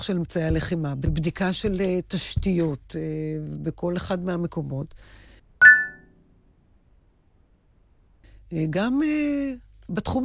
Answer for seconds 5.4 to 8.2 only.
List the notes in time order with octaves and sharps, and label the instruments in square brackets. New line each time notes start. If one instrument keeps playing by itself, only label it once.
[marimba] F#6 A6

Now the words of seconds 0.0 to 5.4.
של אמצעי הלחימה, בבדיקה של אה, תשתיות אה, בכל אחד מהמקומות,